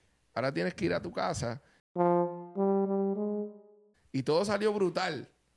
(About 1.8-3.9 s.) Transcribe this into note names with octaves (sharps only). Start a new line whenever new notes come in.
F3
G3
G3
G#3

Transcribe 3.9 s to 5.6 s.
y todo salió brutal.